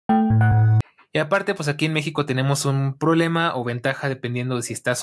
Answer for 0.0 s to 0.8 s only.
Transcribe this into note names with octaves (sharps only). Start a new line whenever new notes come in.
A3 G5
A2
F#5
A2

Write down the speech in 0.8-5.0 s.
Y aparte, pues aquí en México tenemos un problema o ventaja dependiendo de si estás